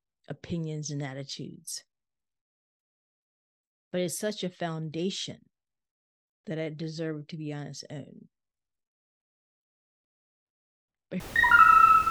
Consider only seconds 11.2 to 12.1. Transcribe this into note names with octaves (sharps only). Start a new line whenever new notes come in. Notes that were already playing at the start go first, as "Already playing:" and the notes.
A#6
B5
F6
E6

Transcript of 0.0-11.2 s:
opinions, and attitudes but it's such a foundation that it deserved to be on its own. But